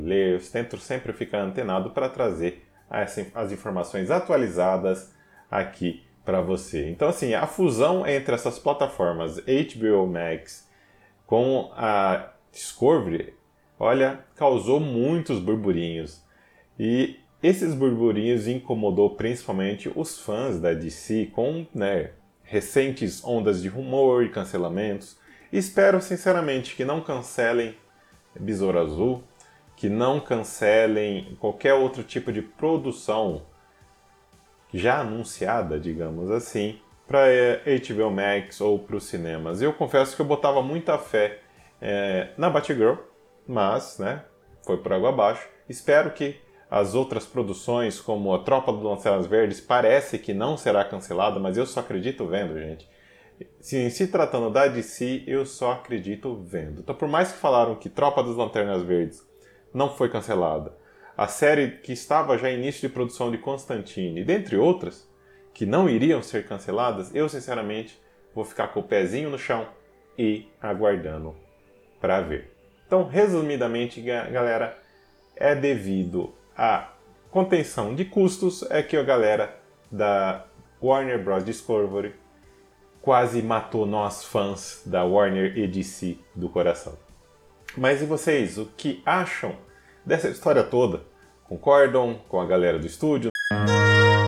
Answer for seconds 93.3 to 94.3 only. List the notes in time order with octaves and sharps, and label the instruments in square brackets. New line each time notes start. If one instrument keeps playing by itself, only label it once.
[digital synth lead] G#6
G#2
[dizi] A#4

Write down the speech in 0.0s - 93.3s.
ler. Eu tento sempre ficar antenado para trazer as informações atualizadas aqui para você. Então, assim, a fusão entre essas plataformas HBO Max com a Discovery, olha, causou muitos burburinhos. E esses burburinhos incomodou principalmente os fãs da DC com né, recentes ondas de rumor e cancelamentos. Espero sinceramente que não cancelem Besouro Azul, que não cancelem qualquer outro tipo de produção já anunciada, digamos assim, para HBO Max ou para os cinemas. Eu confesso que eu botava muita fé é, na Batgirl, mas né, foi por água abaixo. Espero que as outras produções, como a Tropa dos Lanternas Verdes, parece que não será cancelada, mas eu só acredito vendo, gente. Se, se tratando da DC, eu só acredito vendo. Então, por mais que falaram que Tropa das Lanternas Verdes não foi cancelada, a série que estava já em início de produção de Constantine, dentre outras, que não iriam ser canceladas, eu sinceramente vou ficar com o pezinho no chão e aguardando para ver. Então, resumidamente, galera, é devido à contenção de custos é que a galera da Warner Bros. Discovery quase matou nós fãs da Warner EDC do coração. Mas e vocês, o que acham dessa história toda. Concordam com a galera do estúdio?